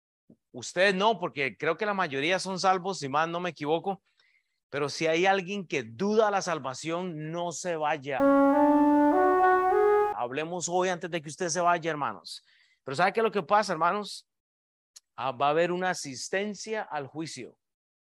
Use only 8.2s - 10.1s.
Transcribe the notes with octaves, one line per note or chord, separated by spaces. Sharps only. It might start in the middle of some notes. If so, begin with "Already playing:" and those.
Already playing: C#4
D4
F#4
F#4
G#4